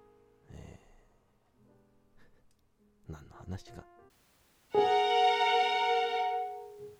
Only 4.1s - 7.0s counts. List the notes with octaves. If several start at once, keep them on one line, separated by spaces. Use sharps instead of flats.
G#4 A#4 F#5